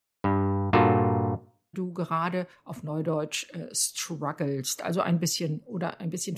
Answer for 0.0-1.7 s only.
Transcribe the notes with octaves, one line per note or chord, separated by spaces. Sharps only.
G2
G2 A#2 F4 F#4 A4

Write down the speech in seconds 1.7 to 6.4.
du gerade auf Neudeutsch äh, strugglest. Also ein bisschen oder ein bisschen